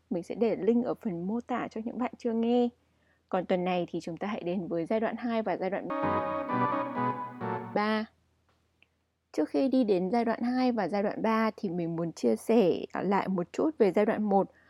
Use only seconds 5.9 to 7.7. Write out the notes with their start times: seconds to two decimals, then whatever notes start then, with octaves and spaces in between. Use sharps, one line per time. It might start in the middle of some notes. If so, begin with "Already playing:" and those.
Already playing: C#4 D#4
6.02 F#2 D#3 G#3 B3
6.49 B2 G3 B3 D4
6.60 D4
6.72 C#4 D#4
6.95 B2 G#3 B3
7.41 A#2 F#3 A3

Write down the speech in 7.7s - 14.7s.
3. Trước khi đi đến giai đoạn 2 và giai đoạn 3 thì mình muốn chia sẻ lại một chút về giai đoạn 1